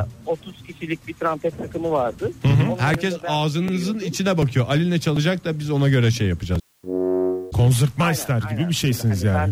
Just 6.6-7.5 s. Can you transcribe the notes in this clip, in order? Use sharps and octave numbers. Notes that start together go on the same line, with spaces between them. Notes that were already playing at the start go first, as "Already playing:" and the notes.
F#2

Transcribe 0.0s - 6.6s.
mesela 30 kişilik bir trompet takımı vardı. Onun Herkes önünde ben ağzınızın içine bakıyor. Ali ne çalacak da biz ona göre şey yapacağız.